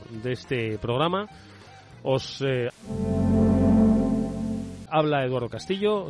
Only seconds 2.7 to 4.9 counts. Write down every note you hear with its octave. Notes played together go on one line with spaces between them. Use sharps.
F#1 G3 A3 C4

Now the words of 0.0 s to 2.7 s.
de este programa. Os eh,